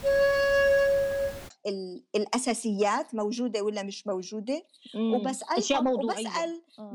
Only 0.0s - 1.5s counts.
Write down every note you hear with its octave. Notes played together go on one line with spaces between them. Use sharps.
C#5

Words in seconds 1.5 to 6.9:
ال الأساسيات موجودة ولا مش موجودة؟ وبسأل وبسأل آه.